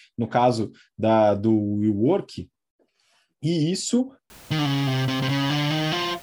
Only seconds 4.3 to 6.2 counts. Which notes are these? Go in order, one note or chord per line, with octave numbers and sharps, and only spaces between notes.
D#3
D3
C#3
C3
C3
C3
C#3
D3
D#3
F3